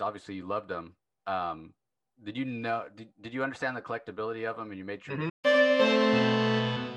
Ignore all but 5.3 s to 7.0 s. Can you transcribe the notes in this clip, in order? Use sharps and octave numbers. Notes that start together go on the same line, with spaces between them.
C4 D5
A3 C5
B2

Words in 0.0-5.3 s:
Obviously, you loved them. Um, did you know? Did, did you understand the collectability of them, and you made sure mm-hmm.